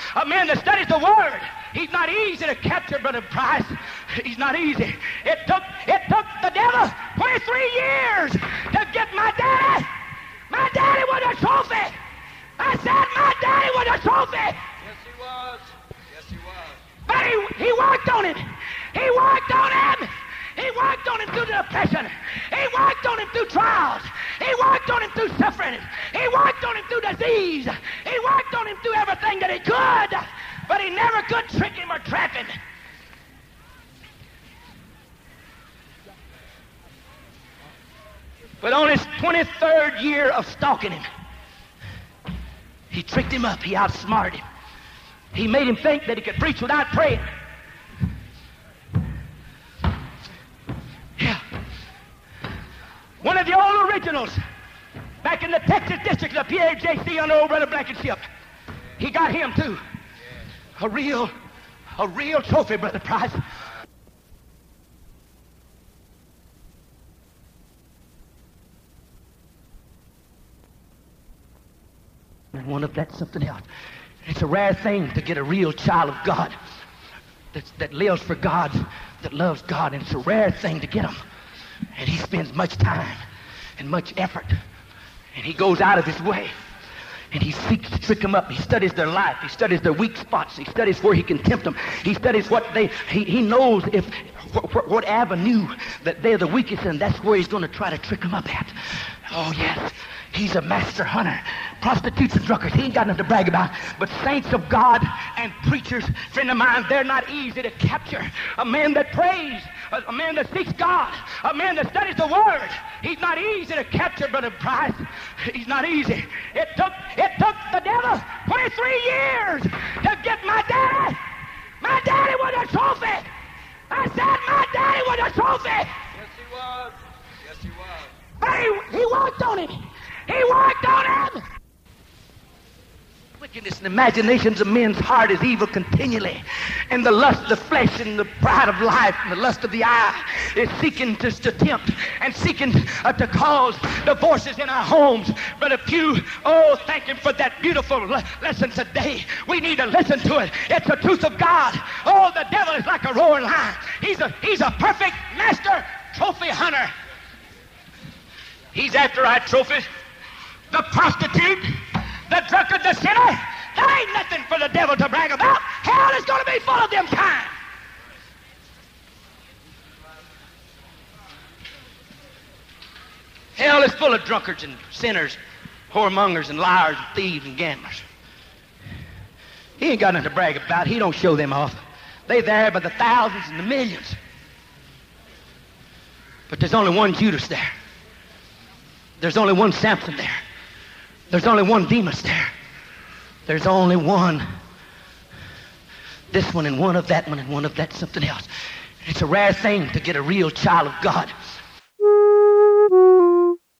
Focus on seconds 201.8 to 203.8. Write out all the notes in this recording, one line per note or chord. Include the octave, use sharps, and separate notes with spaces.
G#4
F#4
F4